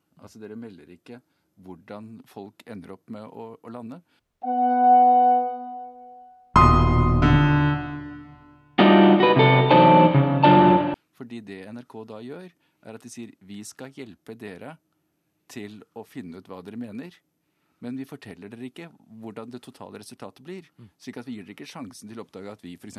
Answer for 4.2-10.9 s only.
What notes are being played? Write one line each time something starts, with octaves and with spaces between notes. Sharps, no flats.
B3 F#5
D#1 B2 C6 D#6
D3
G3 D4 D#4 F4 F#4
F#4 B4
C3 A4
E2 F#3 D4 D#4 C5 A5
C#3
F#2 F#3 D4 F4 D5 A5